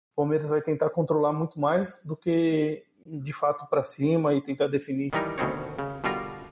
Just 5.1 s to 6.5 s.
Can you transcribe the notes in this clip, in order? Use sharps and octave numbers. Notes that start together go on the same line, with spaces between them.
D#3 E3 G3 D#4 A#4
D2 B2 D#3 C4 C#5
C#3
B2 D3 G3 F4 A#4 A#5